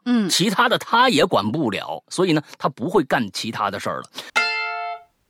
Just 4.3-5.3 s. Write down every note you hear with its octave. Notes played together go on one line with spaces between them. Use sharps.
A4 F5